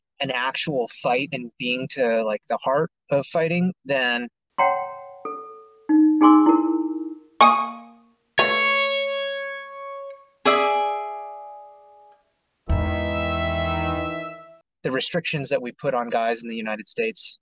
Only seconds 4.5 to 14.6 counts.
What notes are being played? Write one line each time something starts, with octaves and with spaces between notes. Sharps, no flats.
C#5 F#5 G5 A#5 C6
A4
D#4
D#4 G#4 G#5 C6 D6 E6
E4 A#4
A#3 G#5 C#6 D#6
A3 B4 C#5
G#4 D5 E5 G#5
E2 G#2 D#3 E3 E5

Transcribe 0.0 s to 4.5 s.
an actual fight and being to like the heart of fighting than